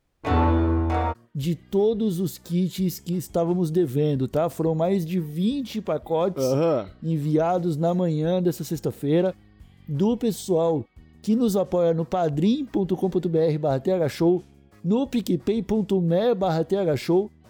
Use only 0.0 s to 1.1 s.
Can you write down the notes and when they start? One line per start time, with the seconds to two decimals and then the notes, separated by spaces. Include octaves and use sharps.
0.25 E2 A3 D4 F#4 A4
0.90 B2 F#3 A#3